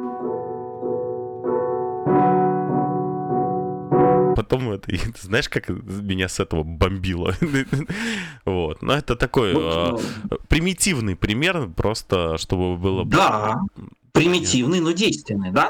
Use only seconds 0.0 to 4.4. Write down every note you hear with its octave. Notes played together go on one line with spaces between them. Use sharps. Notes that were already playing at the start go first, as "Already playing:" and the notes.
Already playing: B3 F#4
B3 F#4 A4
B3 F#4 A4
B3 F#4 A4
D3 F#3 B3 F#4 B4
D3 F#3 B3 F#4 B4
D3 F#3 B3 F#4 B4
D3 F#3 B3 F#4 B4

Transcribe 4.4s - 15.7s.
Потом это, и ты знаешь, как меня с этого бомбило. Вот. Но это такой Вот, а, ну, примитивный пример, просто чтобы было... Да, примитивный, но действенный, да.